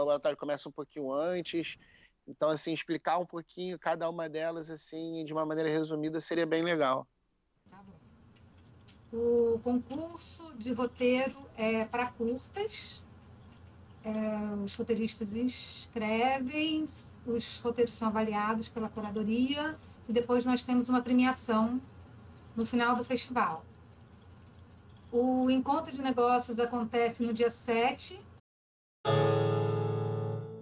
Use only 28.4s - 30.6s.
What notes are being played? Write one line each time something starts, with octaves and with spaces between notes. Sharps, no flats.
A1 A2 D3 G#4